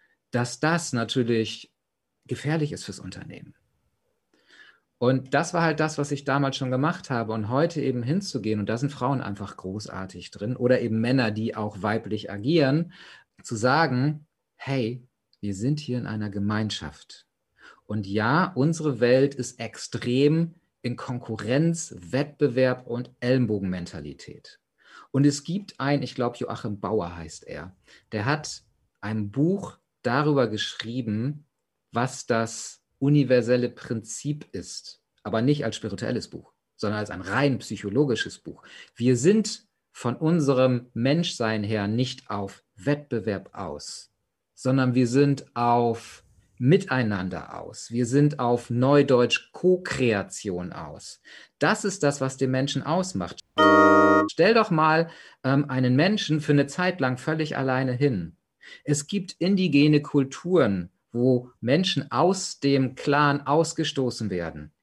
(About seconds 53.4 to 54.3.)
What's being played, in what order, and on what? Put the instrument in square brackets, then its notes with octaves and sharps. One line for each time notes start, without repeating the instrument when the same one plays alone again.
[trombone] G2 [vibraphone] D#4 C#6 [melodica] A#4 D#5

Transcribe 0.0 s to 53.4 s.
dass das natürlich gefährlich ist fürs Unternehmen. Und das war halt das, was ich damals schon gemacht habe. Und heute eben hinzugehen, und da sind Frauen einfach großartig drin, oder eben Männer, die auch weiblich agieren, zu sagen, hey, wir sind hier in einer Gemeinschaft. Und ja, unsere Welt ist extrem in Konkurrenz, Wettbewerb und Ellenbogenmentalität. Und es gibt ein, ich glaube, Joachim Bauer heißt er, der hat ein Buch darüber geschrieben, was das universelle Prinzip ist, aber nicht als spirituelles Buch, sondern als ein rein psychologisches Buch. Wir sind von unserem Menschsein her nicht auf Wettbewerb aus, sondern wir sind auf Miteinander aus. Wir sind auf Neudeutsch Co-Kreation aus. Das ist das, was den Menschen ausmacht.